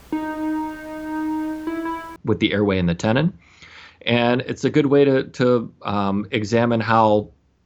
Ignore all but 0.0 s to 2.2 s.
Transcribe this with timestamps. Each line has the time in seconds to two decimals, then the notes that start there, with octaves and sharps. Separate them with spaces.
0.12 D#4
1.67 E4
1.85 E4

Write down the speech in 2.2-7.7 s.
with the airway in the tenon, and it's a good way to to um, examine how